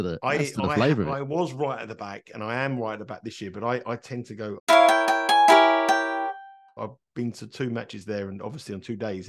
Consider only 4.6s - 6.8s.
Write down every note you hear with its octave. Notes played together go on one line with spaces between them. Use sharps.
E4 A#4 C#5 F5
G5
G5
G#5
E4 G4 A#4 C#5
G5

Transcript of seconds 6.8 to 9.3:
I've been to two matches there, and obviously on two days.